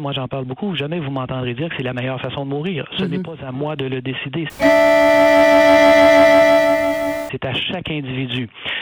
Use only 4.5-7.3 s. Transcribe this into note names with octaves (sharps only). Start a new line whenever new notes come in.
D4 E5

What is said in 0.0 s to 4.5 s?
Moi, j'en parle beaucoup. Jamais vous m'entendrez dire que c'est la meilleure façon de mourir. Ce n'est mhm. pas à moi de le décider.